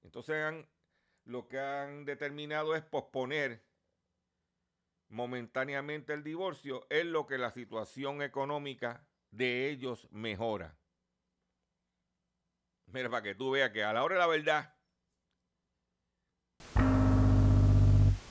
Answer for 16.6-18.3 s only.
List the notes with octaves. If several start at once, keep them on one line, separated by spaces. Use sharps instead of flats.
G1 A#2 C4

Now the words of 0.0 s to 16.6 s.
Entonces lo que han determinado es posponer momentáneamente el divorcio en lo que la situación económica de ellos mejora. Mira, para que tú veas que a la hora de la verdad,